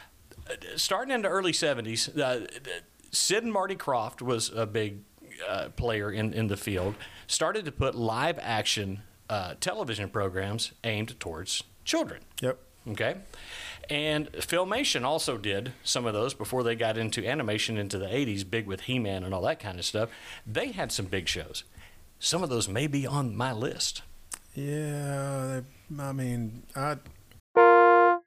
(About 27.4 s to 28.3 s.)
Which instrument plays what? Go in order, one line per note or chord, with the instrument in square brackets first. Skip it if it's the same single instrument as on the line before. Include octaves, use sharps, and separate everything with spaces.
[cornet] F4 [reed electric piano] A#4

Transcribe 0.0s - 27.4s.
uh, starting in the early 70s, uh, Sid and Marty Krofft was a big uh, player in, in the field, started to put live action uh, television programs aimed towards children. Yep. Okay. And Filmation also did some of those before they got into animation into the 80s, big with He Man and all that kind of stuff. They had some big shows. Some of those may be on my list. Yeah, I mean, I